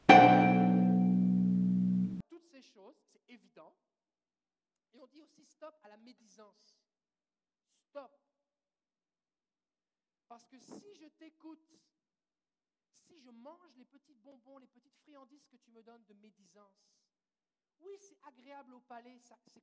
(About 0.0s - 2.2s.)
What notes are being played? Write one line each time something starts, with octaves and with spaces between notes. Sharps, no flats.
B1 D4 A4 C5 F#5 G5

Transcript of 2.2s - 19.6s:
toutes ces choses, c'est évident. Et on dit aussi stop à la médisance. Stop. Parce que si je t'écoute, si je mange les petits bonbons, les petites friandises que tu me donnes de médisance, oui, c'est agréable au palais, c'est